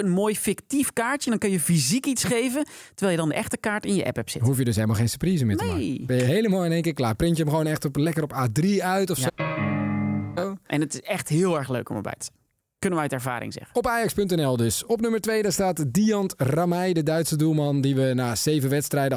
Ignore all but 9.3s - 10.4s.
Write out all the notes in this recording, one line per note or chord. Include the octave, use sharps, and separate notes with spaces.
D#3 C#5
G#2 D3